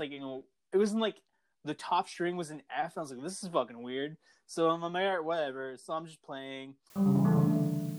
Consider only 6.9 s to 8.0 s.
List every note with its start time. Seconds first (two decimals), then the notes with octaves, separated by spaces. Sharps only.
6.96 G3
7.06 C#3
7.15 E3
7.25 A3
7.35 D3